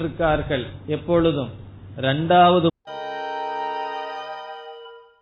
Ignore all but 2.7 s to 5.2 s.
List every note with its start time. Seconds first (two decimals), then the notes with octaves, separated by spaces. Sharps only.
2.87 C#2 A4 A#4 D#5 G5 A#5 B5